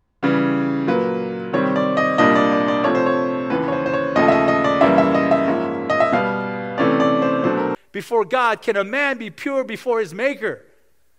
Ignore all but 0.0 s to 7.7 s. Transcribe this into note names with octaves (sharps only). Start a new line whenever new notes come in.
C#3 E3 G3
A#2 F#3 A#3 B4
C3 D#3 G3 C4 C#5
D5
D#5
C2 A#2 G3 A#3 D4 D#5
D5
D5
D5
C3 F3 A3 C#5
C5
C#5
D#2 C#3 E3 B4
C#5
C5
C5
C#5
D#2 C#3 F3 A3 D#5
E5
D#5
D#5
D5
F#2 C#3 E3 G3 A#3 E5
E5
D#5
E5
G#2 F3 A#3 C#4
D#5
E5
B2 G3 B3 F5
C3 E3 A3 C#4 D5
D5
C5
B2 F#3 A3 D4 C5
A#4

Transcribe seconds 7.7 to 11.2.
before God? Can a man be pure before his Maker?